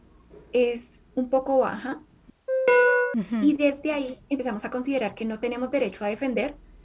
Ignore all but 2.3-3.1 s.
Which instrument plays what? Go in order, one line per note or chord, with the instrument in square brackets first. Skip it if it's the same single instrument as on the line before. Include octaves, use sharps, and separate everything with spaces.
[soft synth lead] C5
[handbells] B4
[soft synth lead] C#5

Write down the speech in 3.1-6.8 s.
y desde ahí empezamos a considerar que no tenemos derecho a defender